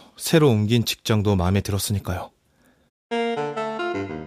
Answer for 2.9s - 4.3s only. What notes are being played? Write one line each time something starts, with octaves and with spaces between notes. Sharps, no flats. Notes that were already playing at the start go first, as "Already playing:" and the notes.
A#3
D3
A3
F4
G2
D#2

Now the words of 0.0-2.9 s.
새로 옮긴 직장도 마음에 들었으니까요.